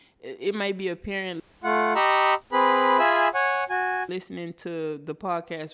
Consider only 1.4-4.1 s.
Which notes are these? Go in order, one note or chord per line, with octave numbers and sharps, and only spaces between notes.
A3 F4 F#5
G4 D#5 A#5 B5 C#6 E6
C4 G#4 B4 B5
F4 G#4 E5 G#5 B5 E6
C#5 F#5 G#5
F#4 G#5